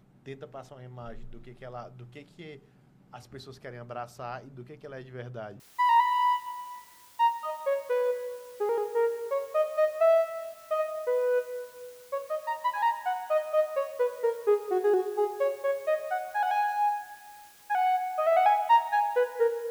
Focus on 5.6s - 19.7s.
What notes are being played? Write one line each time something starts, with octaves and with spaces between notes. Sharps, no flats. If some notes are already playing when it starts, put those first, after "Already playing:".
B5
A#5
B5
A#5
D#5
C#5
B4
G#4
A#4
G#4
A#4
C#5
D#5
D#5
E5
D#5
B4
C#5
D#5
A#5
B5
G#5
A#5
F#5
D#5
D#5
C#5
B4
A#4
G#4
F#4
G#4
F#4
G#4
C#5
C#5
D#5
F#5
G#5
F#5
G#5
G#5
F#5
D#5
E5
F#5
G#5
A#5
G#5
B4
A#4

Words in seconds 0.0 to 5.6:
tenta passar uma imagem do que, que ela, do que que as pessoas querem abraçar e do que que ela é de verdade.